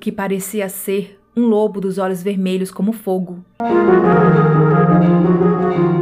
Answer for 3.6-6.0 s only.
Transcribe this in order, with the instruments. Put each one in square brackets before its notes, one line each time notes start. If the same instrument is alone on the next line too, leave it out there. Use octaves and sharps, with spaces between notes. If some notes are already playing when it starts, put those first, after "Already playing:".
Already playing: [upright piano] A#3
[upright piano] G#3 [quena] F4
[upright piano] F#3 [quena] F#4
[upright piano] F3 [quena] G#4
[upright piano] D#3 [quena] A#4
[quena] G#4
[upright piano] D#3 [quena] A#4
[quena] G#4
A#4
[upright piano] D#3 [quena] G#4
[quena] A#4
[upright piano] F3 [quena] G#4
[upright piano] F3 [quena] D#4
[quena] D#4
F4
[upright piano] F#3 [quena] F#4
[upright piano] F#3 [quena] G#4
[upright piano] F3 [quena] F#4
[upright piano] D#3 [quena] F4